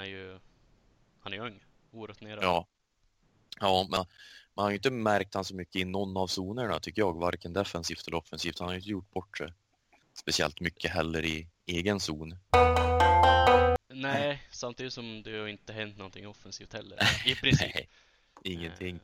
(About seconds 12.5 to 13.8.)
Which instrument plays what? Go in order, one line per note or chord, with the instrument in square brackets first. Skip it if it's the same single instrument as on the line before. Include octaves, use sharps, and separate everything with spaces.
[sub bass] E2 [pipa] B3
[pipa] B3
F3
C4
[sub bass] E2 [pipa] B3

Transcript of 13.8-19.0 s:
Nej, samtidigt som det har inte hänt någonting offensivt heller. I princip. Nej, ingenting.